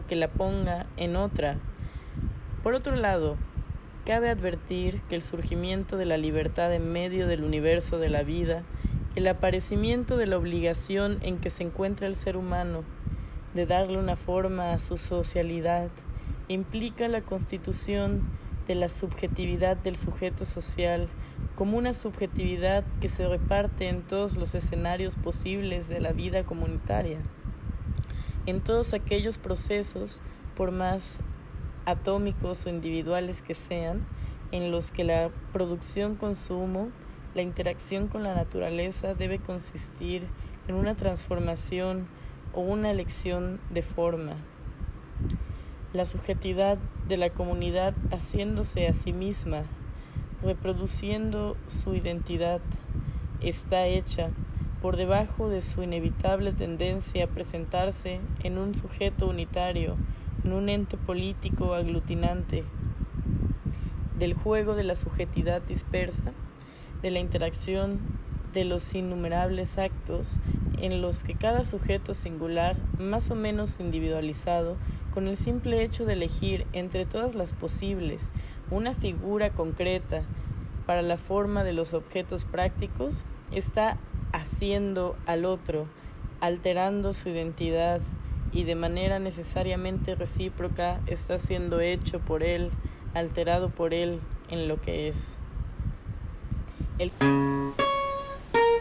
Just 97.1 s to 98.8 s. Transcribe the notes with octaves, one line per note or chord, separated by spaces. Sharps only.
C#3
C#5
A#4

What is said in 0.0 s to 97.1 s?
que la ponga en otra. Por otro lado, cabe advertir que el surgimiento de la libertad en medio del universo de la vida, el aparecimiento de la obligación en que se encuentra el ser humano, de darle una forma a su socialidad, implica la constitución de la subjetividad del sujeto social como una subjetividad que se reparte en todos los escenarios posibles de la vida comunitaria, en todos aquellos procesos, por más atómicos o individuales que sean, en los que la producción-consumo, la interacción con la naturaleza debe consistir en una transformación o una elección de forma. La subjetividad de la comunidad haciéndose a sí misma, reproduciendo su identidad, está hecha por debajo de su inevitable tendencia a presentarse en un sujeto unitario, en un ente político aglutinante, del juego de la subjetividad dispersa, de la interacción de los innumerables actos en los que cada sujeto singular, más o menos individualizado, con el simple hecho de elegir entre todas las posibles una figura concreta para la forma de los objetos prácticos, está haciendo al otro, alterando su identidad y de manera necesariamente recíproca está siendo hecho por él, alterado por él en lo que es. El